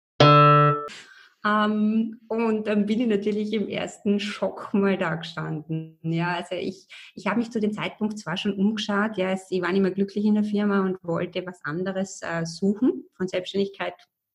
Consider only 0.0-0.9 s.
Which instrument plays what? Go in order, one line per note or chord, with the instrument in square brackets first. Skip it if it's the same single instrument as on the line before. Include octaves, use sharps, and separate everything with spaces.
[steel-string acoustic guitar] D3